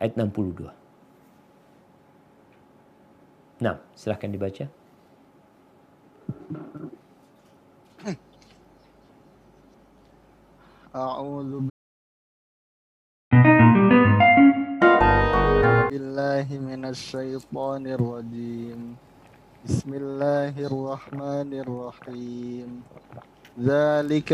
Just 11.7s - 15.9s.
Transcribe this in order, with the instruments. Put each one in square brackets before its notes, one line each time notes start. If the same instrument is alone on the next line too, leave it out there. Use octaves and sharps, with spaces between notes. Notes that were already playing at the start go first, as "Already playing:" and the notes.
[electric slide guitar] B2
D#4
A#2
G3
B3
G#2
F5
C#4
[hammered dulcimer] A#2 B3 [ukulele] F4 D#5 F#5 [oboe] F5
[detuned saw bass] G1 [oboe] D#4 [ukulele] A5
[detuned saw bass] G1 [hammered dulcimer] F#4 G#4
[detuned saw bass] A#2 [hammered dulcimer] C4 [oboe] F4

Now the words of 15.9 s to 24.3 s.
بالله من الشيطان الرجيم. بسم الله الرحمن الرحيم. ذلك